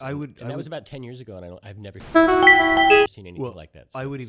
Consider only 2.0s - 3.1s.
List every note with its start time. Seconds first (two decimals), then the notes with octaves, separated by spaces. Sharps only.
2.15 E4
2.28 F#4
2.43 G5 B6
2.59 E4
2.77 G5
2.90 G#4 E7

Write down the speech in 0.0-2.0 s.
I would- and I that was about ten years ago, and I don't, I've never